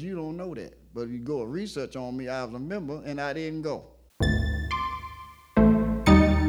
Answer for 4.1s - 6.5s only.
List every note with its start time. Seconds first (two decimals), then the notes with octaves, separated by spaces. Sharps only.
4.20 G#1 D2 A6
4.71 C6 D6
5.57 A1 A3 C5
6.06 D#2 G3 D#4 A6 C#7